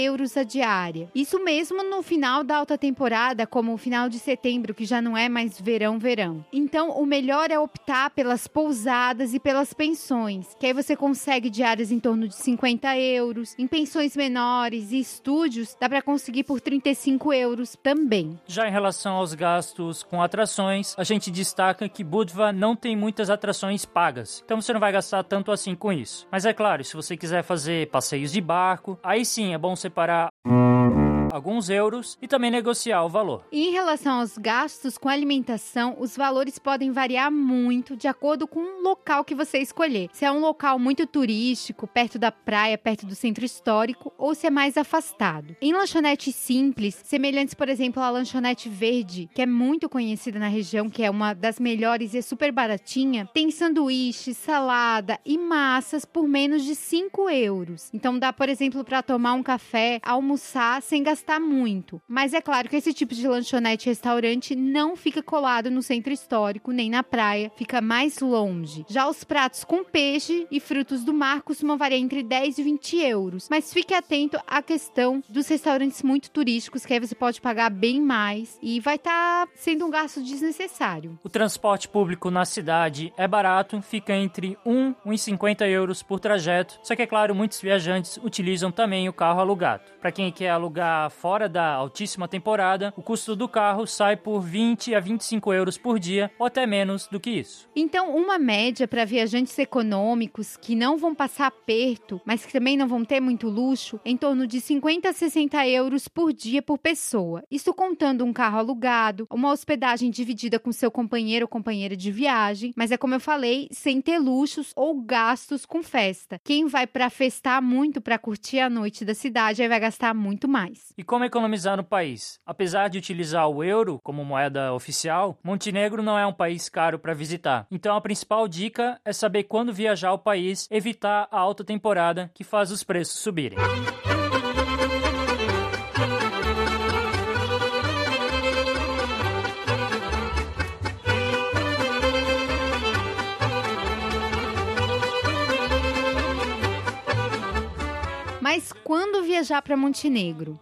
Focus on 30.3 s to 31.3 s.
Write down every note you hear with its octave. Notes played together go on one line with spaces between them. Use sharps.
B2
D2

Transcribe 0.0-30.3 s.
euros a diária. Isso mesmo no final da alta temporada, como o final de setembro, que já não é mais verão-verão. Então, o melhor é optar pelas pousadas e pelas pensões, que aí você consegue diárias em torno de 50 euros. Em pensões menores e estúdios, dá para conseguir por 35 euros também. Já em relação aos gastos com atrações, a gente destaca que Budva não tem muitas atrações pagas, então você não vai gastar tanto assim com isso. Mas é claro, se você quiser fazer passeios de barco, aí sim é bom separar